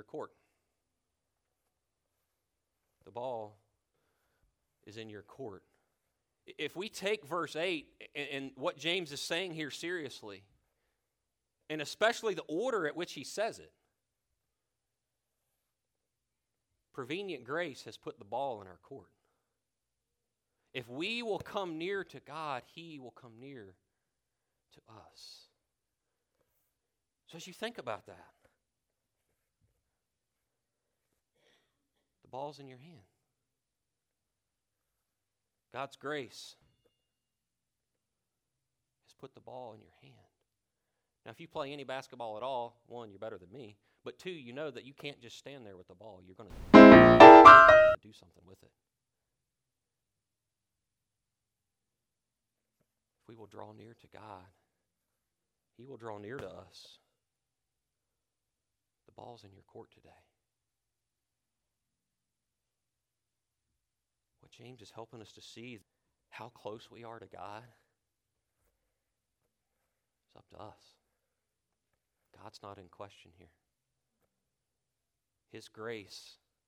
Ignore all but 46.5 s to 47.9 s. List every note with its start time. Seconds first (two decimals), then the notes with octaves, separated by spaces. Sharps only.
46.74 G#3 C4 E4
46.91 A#1
47.20 E4 G#4 A#4 D5 G5 A5
47.44 E5 C6 D6 E6 F6 G6
47.68 D#5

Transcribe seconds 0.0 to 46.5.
court. The ball is in your court. If we take verse 8 and, what James is saying here seriously, and especially the order at which he says it, prevenient grace has put the ball in our court. If we will come near to God, He will come near to us. So, as you think about that, the ball's in your hand. God's grace has put the ball in your hand. Now, if you play any basketball at all, one, you're better than me. But two, you know that you can't just stand there with the ball. You're going